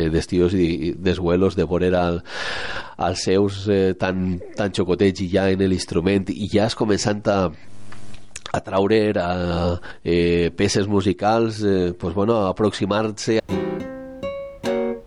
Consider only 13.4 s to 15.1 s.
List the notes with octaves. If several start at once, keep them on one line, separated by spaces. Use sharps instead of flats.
E3 G3 C4 D#4 F#4
C4
C#5
A#3 E4 F#4 C5 C#5 F#5